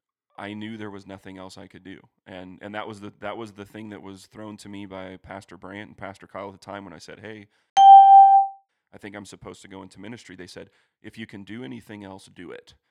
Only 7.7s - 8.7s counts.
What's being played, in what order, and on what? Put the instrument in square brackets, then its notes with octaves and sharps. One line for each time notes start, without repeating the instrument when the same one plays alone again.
[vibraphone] G5